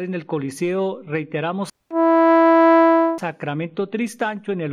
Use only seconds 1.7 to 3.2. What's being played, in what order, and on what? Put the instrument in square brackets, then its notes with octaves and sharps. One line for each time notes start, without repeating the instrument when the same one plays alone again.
[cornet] E4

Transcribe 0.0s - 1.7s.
en el Coliseo, reiteramos,